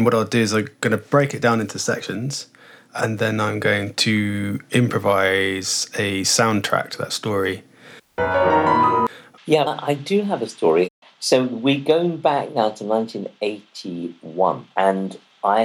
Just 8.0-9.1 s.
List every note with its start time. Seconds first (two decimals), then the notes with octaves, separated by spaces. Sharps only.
8.18 F#2 B4
8.34 C#5
8.42 D#3 F#3
8.50 A#5
8.66 A#2 B5
8.83 D#6
8.91 A#3